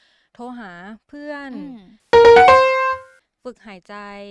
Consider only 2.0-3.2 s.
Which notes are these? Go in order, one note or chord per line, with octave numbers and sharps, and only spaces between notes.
A#4
A#4
F#5
C5